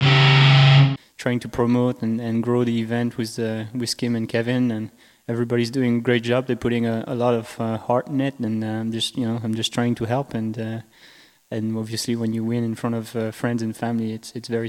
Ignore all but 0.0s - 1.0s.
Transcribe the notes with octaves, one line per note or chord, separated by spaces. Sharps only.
C#3 G4